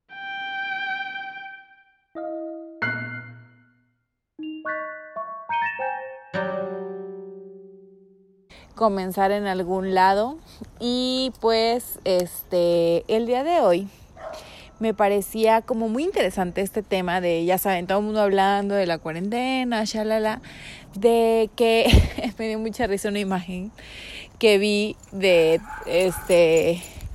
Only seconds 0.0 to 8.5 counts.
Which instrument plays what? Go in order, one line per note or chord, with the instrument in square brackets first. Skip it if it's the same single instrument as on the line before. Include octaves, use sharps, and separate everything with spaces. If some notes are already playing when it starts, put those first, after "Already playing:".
[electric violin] G5
[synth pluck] E4 D#5 F5
[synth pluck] A#2 B3 [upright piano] F6 F#6 C7
[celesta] D#4 F7
D#5 C#6 F#6 G6 A6 B6
E5 C#6
A#5 G6 C#7 D#7 G7
A6 A#6 E7
C5 G5 G#5 G6
[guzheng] F#3 G3 G4